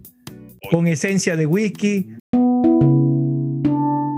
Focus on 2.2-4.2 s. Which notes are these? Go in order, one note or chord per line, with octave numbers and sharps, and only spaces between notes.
B3
E4
C#3
D4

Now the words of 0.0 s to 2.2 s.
Con esencia de whisky,